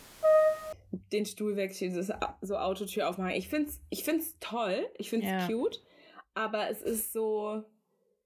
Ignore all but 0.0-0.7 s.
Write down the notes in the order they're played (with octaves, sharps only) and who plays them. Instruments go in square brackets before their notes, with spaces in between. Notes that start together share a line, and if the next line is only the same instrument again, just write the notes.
[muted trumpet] D#5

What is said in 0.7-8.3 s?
den Stuhl wegschieben, so Autotür aufmachen. Ich find's, ich find's toll, ich find's Ja. cute, aber es ist so,